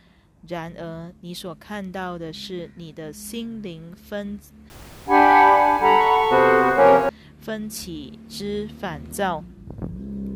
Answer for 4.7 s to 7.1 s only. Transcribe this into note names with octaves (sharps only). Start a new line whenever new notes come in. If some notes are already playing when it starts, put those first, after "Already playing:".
D4 G4 F#5 G#5 B5
G3 A4 F#5 A#5 B5
C#6
C3 B3 F#4 C5
C3 F3 A#3 C#4 A#4 C#5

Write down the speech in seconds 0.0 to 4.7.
然而，你所看到的是你的心灵分